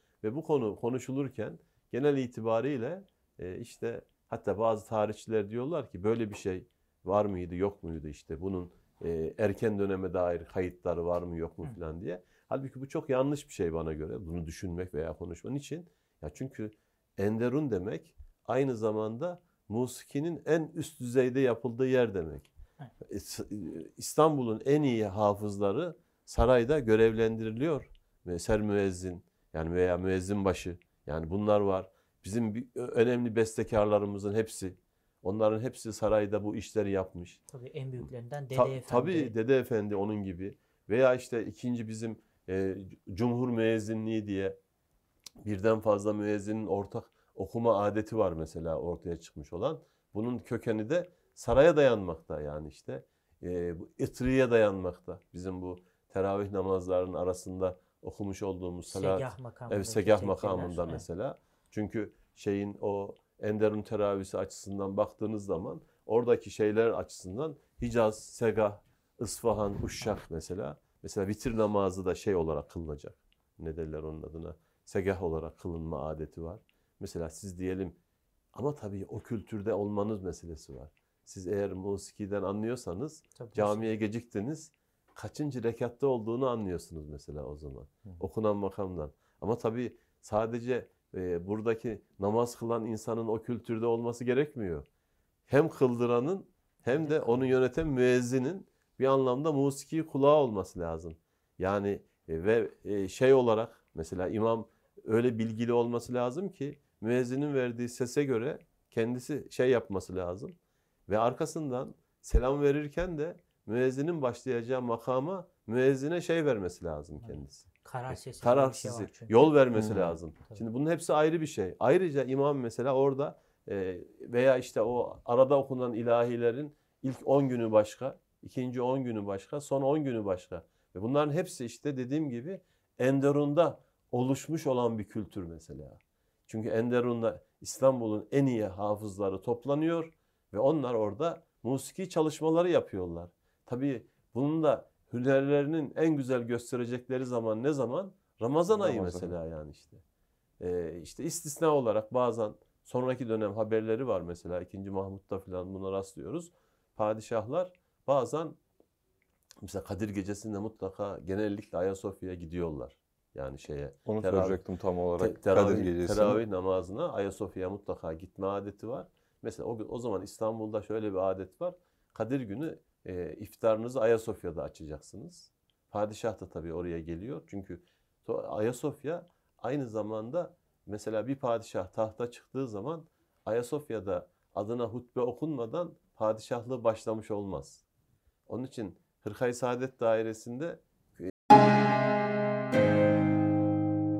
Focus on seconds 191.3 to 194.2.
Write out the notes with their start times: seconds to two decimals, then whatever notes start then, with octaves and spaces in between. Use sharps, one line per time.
191.50 C3 G#3 G#5
192.72 G#2 D#3 C4